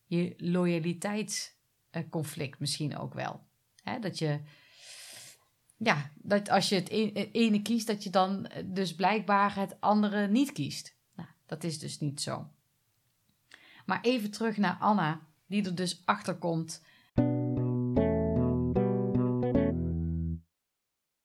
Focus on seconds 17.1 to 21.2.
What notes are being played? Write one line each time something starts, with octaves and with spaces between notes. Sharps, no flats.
B2 B3 D4
B2
E2 A3 C#4
B2
B2 G3 B3
B2
B3
E2 A3 C#4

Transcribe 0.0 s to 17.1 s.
Je loyaliteitsconflict misschien ook wel. dat je, ja, dat als je het ene kiest, dat je dan dus blijkbaar het andere niet kiest. Nou, dat is dus niet zo. Maar even terug naar Anna, die er dus achter komt